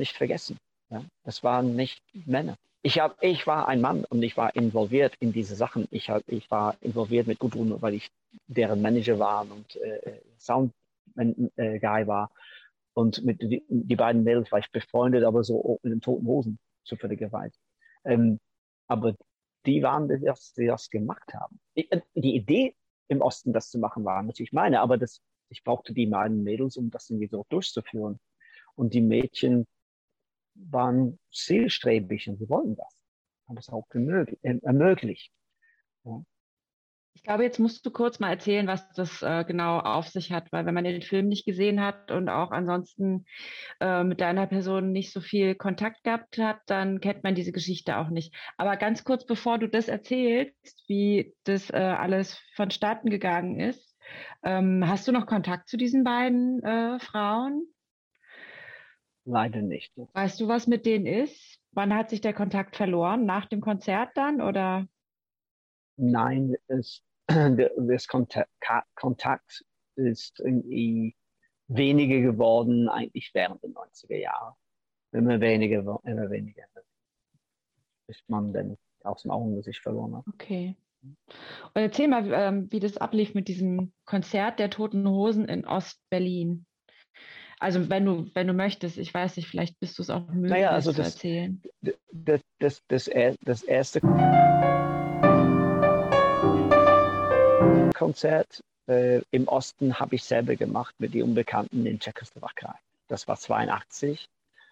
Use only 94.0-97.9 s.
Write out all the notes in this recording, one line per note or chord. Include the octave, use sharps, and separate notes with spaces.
F2 D3 F3
F#5
F5
C#5
G1 F2 C3 D#3 G3 D5
D5
C#5
A1 G2 D#3 G3
D5
D5
C5
F2 C#3 E3 G3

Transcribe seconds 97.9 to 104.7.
Konzert äh, im Osten habe ich selber gemacht mit den Unbekannten in Tschechoslowakei. Das war 82.